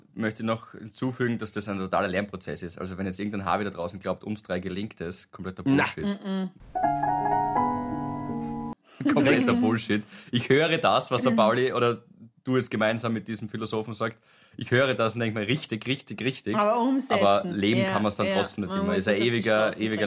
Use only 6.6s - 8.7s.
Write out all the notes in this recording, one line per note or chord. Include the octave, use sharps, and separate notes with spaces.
F#5
D3 F5 G#5
G#5
F#5 A#5
G#3
G#5
F#5 A#5
B3 G#5 B5
D3
A#3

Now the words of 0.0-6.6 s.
Möchte noch hinzufügen, dass das ein totaler Lernprozess ist. Also wenn jetzt irgendein Harvey da draußen glaubt, uns drei gelingt es, kompletter Bullshit.